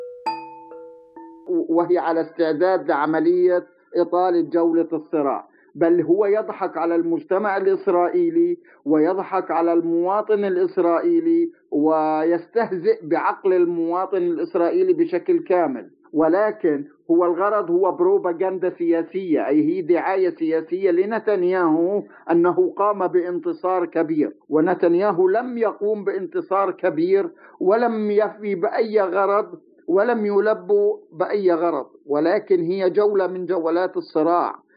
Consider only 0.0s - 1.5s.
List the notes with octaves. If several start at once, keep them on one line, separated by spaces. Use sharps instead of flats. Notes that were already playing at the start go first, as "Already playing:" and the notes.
Already playing: B4
E4 A5
B4
E4